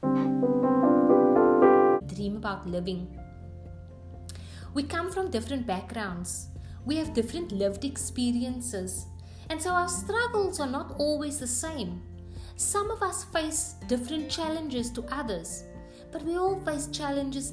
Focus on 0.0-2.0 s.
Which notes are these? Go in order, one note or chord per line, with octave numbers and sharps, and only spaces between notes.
D3 G3 C4
C4
B3
C4
D4 F4
G4 B4
F4 A4
G4 B4